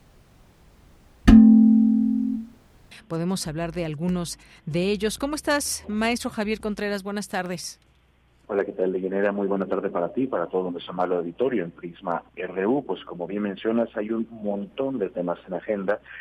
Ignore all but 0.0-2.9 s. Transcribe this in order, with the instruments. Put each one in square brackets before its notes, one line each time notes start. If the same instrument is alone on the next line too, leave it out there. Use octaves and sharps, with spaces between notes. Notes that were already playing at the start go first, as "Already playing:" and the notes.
[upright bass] A3 C4